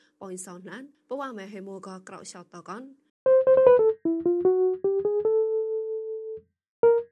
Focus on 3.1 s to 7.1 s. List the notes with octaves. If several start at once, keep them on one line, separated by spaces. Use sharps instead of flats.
C5
C5
C5
B4
A4
E4
F4
F#4
G4
G#4
A4
A#4